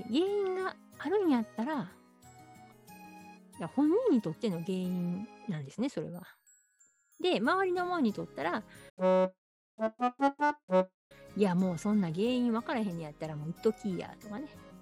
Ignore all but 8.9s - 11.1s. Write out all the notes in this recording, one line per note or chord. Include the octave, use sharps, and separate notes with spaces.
F#3
A3
B3
C#4
D4
F#3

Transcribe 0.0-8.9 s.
で、原因があるんやったら、いや本人にとっての原因なんですね、それは。で、周りの者にとったら、